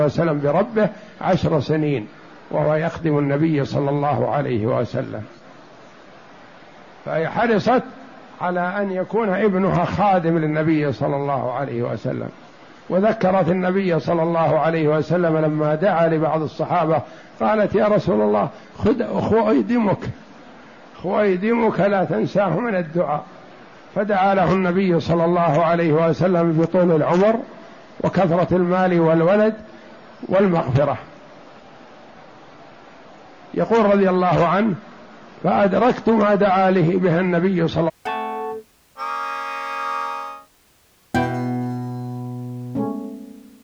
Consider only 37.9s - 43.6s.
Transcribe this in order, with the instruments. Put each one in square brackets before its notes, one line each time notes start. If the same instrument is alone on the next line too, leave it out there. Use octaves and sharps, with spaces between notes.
[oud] A3 C4 G#4 [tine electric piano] F#5 A5 C#6
[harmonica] A#3 C#4 D#5
[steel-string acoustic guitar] B2 [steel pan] B3 E4 G5
[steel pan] G#3 A3 C#4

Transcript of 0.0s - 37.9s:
وسلم بربه عشر سنين وهو يخدم النبي صلى الله عليه وسلم. فهي حرصت على أن يكون ابنها خادم للنبي صلى الله عليه وسلم. وذكرت النبي صلى الله عليه وسلم لما دعا لبعض الصحابة قالت يا رسول الله خذ خويدمك خويدمك لا تنساه من الدعاء. فدعا له النبي صلى الله عليه وسلم بطول العمر وكثرة المال والولد والمغفرة. يقول رضي الله عنه فأدركت ما دعا له به النبي صلى